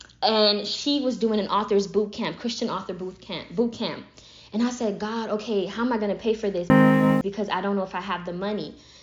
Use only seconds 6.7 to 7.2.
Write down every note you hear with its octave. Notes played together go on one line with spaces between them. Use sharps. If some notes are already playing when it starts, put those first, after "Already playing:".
Already playing: D#3 G#3 C4